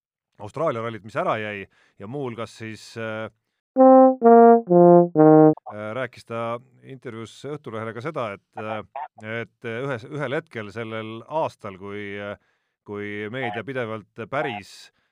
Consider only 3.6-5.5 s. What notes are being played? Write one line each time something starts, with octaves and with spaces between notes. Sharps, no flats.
C4
A#3
F3
D#3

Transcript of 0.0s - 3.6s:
Austraalia rallit, mis ära jäi ja muuhulgas siis äh, Äh,